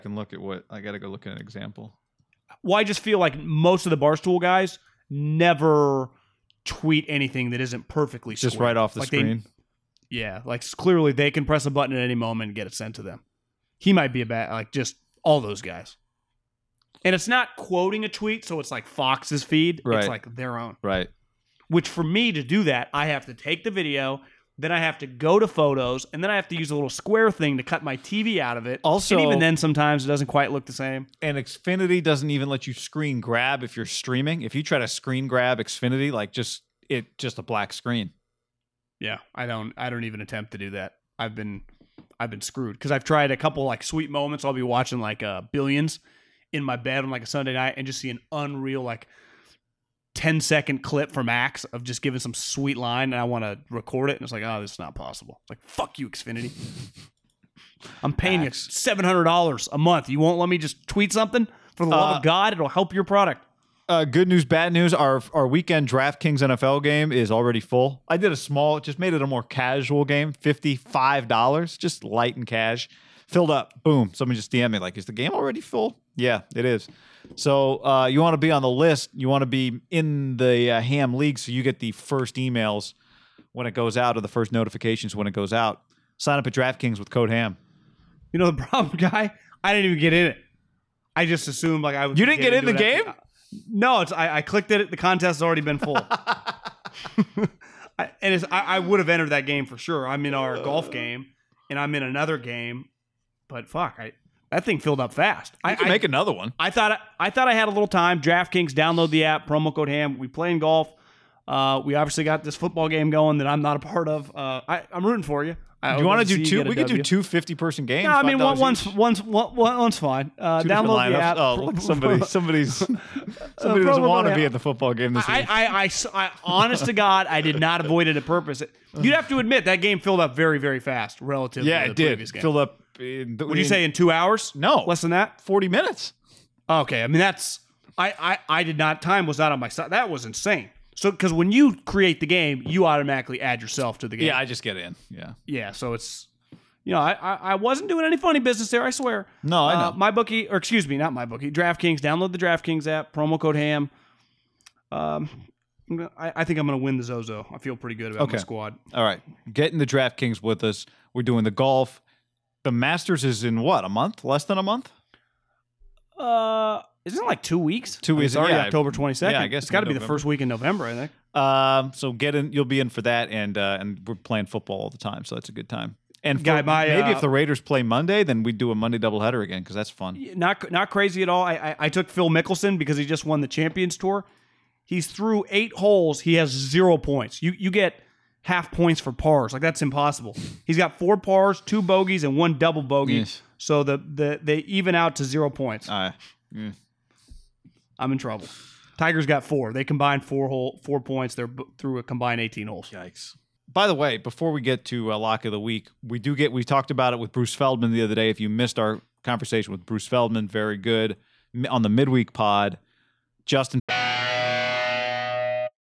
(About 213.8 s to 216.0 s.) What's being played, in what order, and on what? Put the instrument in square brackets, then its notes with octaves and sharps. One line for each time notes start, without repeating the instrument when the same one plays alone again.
[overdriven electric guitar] D#5 F#5